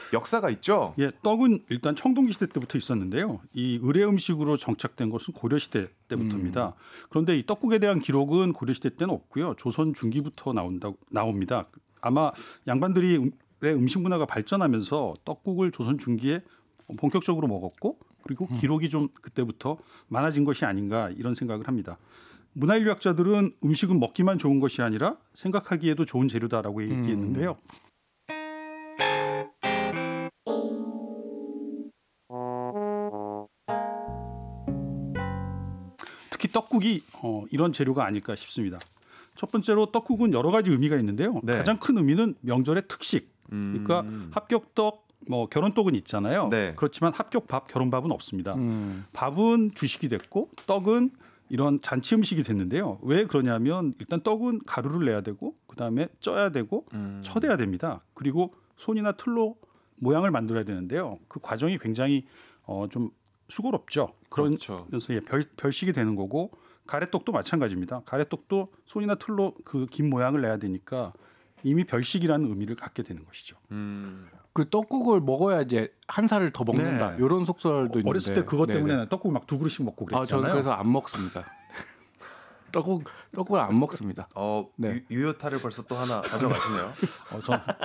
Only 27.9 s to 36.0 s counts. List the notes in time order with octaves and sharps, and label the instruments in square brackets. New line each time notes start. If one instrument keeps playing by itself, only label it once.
[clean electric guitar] D#4
D3 G#4 C5 G#5 A5
F2 G#3 C4 G4
E3 C4
[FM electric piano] A3 A#3 C#4 D4 G#4
[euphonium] B2
G#3
G#2
[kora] G#3 A#3
[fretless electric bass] B1
[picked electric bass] C#3 G3 C#4
[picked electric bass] F#1 [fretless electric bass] F#2 [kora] C4 B4